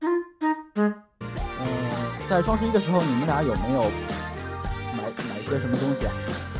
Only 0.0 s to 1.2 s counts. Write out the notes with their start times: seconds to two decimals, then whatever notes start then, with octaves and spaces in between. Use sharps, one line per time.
0.02 D#4
0.07 F4
0.41 D#4
0.76 G#3